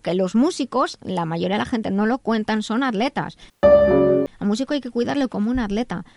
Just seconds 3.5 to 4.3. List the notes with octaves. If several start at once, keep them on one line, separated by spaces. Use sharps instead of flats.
C#2 D5
C#3 F#3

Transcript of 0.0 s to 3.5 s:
que los músicos, la mayoría de la gente no lo cuentan, son atletas.